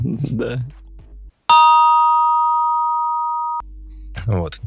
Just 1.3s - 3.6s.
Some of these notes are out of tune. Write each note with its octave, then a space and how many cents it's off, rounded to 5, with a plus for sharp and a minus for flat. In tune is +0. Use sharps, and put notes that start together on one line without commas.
A#5 +30 D#6 +5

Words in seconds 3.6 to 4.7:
Вот.